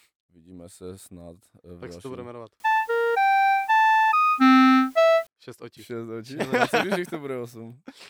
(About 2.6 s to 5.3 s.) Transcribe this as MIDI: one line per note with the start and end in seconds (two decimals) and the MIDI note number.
2.64 2.81 81
2.89 3.14 70
3.16 3.63 79
3.69 4.11 81
4.13 4.34 87
4.40 4.84 60
4.96 5.18 76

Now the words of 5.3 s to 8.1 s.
Šest očí. Šest očí? No, a co když jich to bude osm?